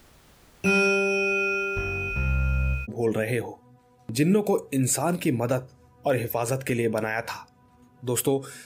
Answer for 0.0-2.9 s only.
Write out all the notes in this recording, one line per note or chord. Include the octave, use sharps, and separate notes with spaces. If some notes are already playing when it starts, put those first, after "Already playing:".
G3 F6 D#7 E7
F#1
C2